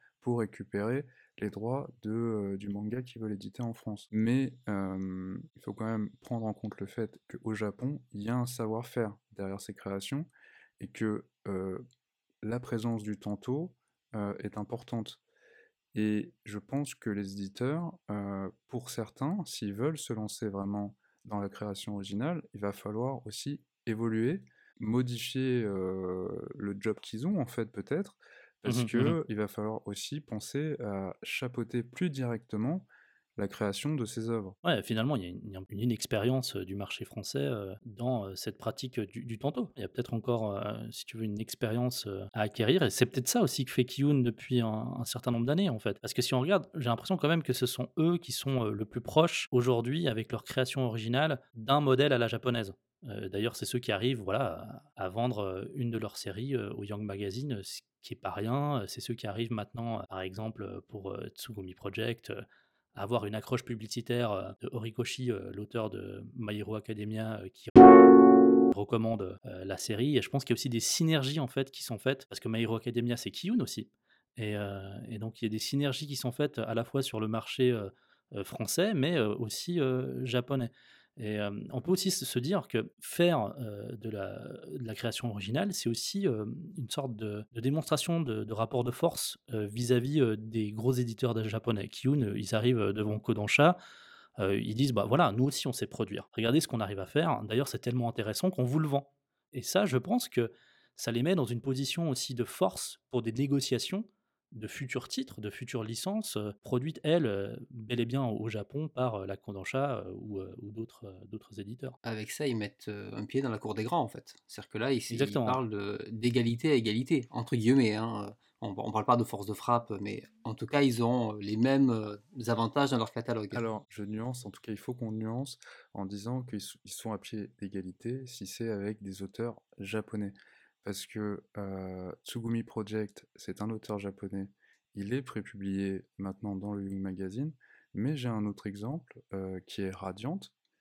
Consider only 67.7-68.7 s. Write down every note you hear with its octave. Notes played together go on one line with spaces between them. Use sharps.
A#3 C#4 F4 F#4 A4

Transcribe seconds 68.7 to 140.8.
recommande, la série. Et je pense qu'il y a aussi des synergies, en fait, qui sont faites parce que My Hero Academia, c'est Kiyun aussi. Et donc il y a des synergies qui sont faites à la fois sur le marché, français mais aussi, japonais et hem, on peut aussi se dire que faire, heu, de la création originale, c'est aussi, hem, une sorte de démonstration de rapport de force, vis-à-vis, heu, des gros éditeurs japonais. Kiyun, ils arrivent, devant Kodansha, ils disent: «Bah, voilà, nous aussi on sait produire. Regardez ce qu'on arrive à faire. D'ailleurs, c'est tellement intéressant qu'on vous le vend» et ça, je pense que ça les met dans une position aussi de force pour des négociations de futurs titres, de futures licences, heu, produites, elles, heu, bel et bien au Japon par, heu, la Kodansha, ou ou d'autres, éditeurs. Avec ça, ils mettent, un pied dans la cour des grands, en fait. C'est-à-dire que là, ils parlent de «d'égalité à égalité», entre guillemets, hein, on on parle pas de force de frappe, mais en tout cas, ils ont, les mêmes, avantages dans leur catalogue. Alors, je nuance, en tout cas, il faut qu'on nuance en disant qu'ils sont à pied d'égalité si c'est avec des auteurs japonais. Parce que, heu, Tsugumi Project, c'est un auteur japonais. Il est prépublié maintenant dans le Young Magazine, mais j'ai un autre exemple, heu, qui est Radiant,